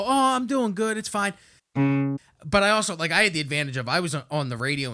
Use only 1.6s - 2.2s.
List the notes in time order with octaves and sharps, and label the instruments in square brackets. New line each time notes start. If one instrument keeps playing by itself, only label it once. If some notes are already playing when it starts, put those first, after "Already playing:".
[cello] C#3